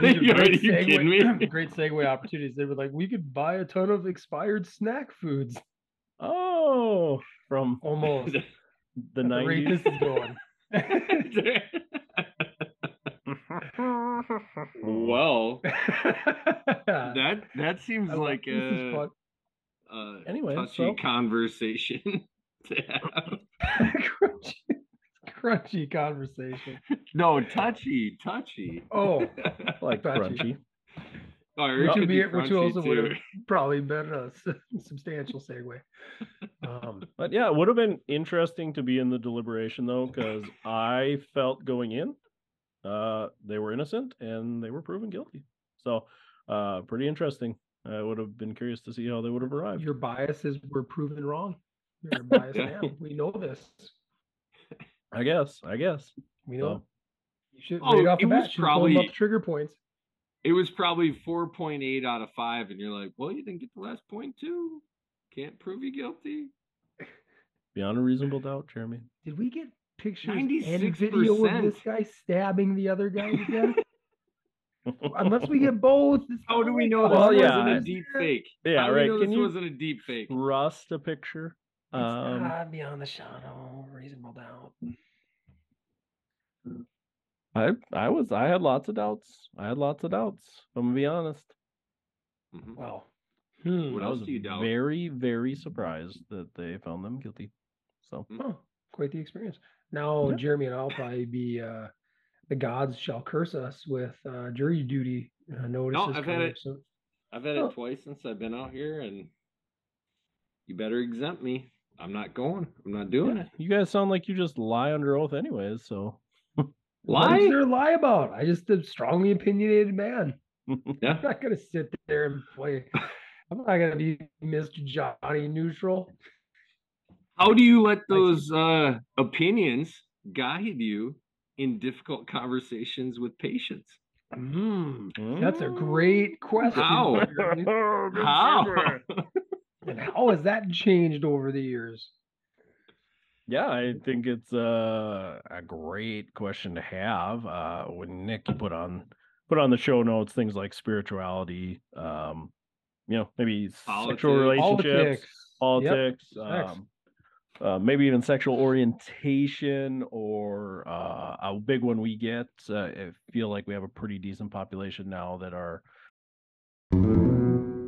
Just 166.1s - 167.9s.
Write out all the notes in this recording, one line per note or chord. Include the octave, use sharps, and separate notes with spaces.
F#2
A2
F2
B2